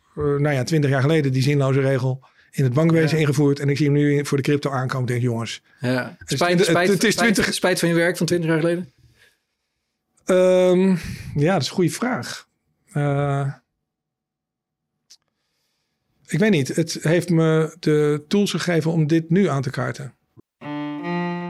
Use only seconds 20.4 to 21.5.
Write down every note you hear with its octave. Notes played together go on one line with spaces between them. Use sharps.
D3
F3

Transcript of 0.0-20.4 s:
uh, nou ja, twintig jaar geleden die zinloze regel in het bankwezen ja. ingevoerd. En ik zie hem nu voor de crypto aankomen. denk jongens. Ja. Spijt, het, spijt, het is 20... spijt, spijt van je werk van 20 jaar geleden? Um, ja, dat is een goede vraag. Uh, ik weet niet. Het heeft me de tools gegeven om dit nu aan te kaarten.